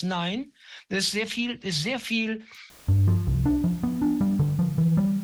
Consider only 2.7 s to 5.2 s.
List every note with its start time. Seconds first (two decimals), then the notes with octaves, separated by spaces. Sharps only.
2.88 G2
3.08 F3
3.27 C2
3.46 D4
3.64 F3
3.83 B3
4.02 D4
4.21 G3
4.39 D3
4.59 F3
4.78 E3
4.97 G3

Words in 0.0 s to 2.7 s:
Nein, das ist sehr viel, ist sehr viel